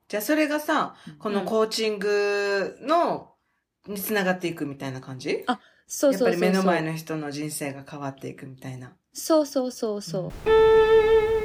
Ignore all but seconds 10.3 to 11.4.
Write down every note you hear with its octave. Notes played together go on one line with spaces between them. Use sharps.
A4